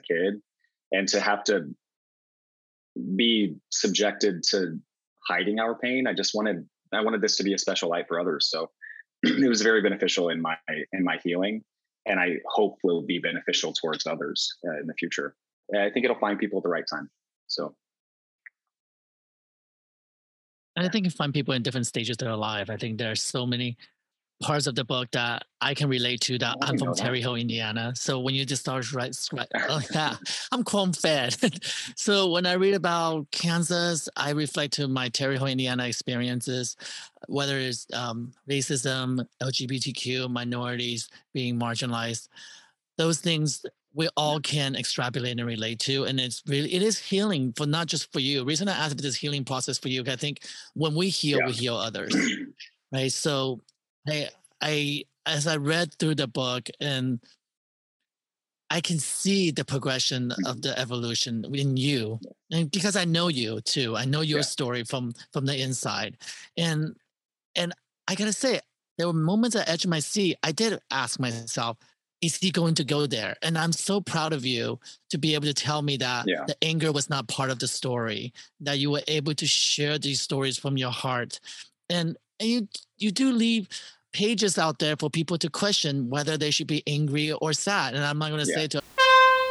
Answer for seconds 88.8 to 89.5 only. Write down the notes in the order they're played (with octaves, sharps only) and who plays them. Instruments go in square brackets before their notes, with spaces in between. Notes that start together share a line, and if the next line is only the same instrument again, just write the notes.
[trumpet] C5